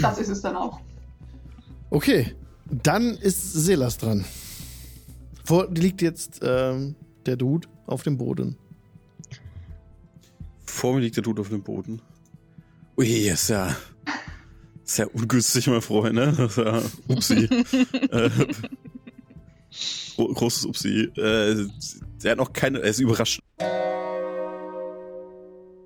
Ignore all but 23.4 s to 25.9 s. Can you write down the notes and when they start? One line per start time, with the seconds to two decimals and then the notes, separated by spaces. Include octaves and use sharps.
23.60 F#3 D#4 F#4 C5 C#5 D#5 E5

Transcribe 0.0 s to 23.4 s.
das ist es dann auch. Okay, dann ist Selas dran. Vor dir liegt jetzt ähm, der Dude auf dem Boden. Vor mir liegt der Dude auf dem Boden. Ui, ist ja sehr ungünstig, mein Freund, ne? Ja, upsi. äh, gro- großes Upsi. Äh, der hat noch keine, er ist überrascht,